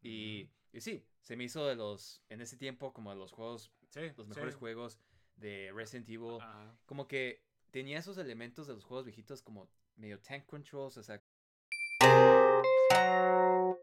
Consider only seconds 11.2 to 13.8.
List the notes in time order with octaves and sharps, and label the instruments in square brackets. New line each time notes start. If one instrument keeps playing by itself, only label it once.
[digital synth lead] D7
[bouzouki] C3 G#4 C5 [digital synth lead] A#4
[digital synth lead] C5
[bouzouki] F#3 A#5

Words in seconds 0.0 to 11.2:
y, y sí, se me hizo de los, en ese tiempo, como de los juegos, Sí, los sí. mejores juegos de Resident Evil. Ajá. Como que tenía esos elementos de los juegos viejitos como medio tank controls, o sea,